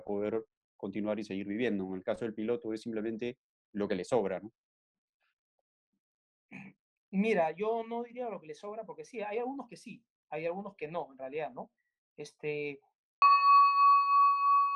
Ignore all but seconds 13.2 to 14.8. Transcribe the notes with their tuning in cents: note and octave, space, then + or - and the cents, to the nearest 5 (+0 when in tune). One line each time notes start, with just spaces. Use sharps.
C#6 +30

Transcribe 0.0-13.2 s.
poder continuar y seguir viviendo. En el caso del piloto es simplemente lo que le sobra, ¿no? Mira, yo no diría lo que le sobra, porque sí, hay algunos que sí, hay algunos que no, en realidad, ¿no? Este,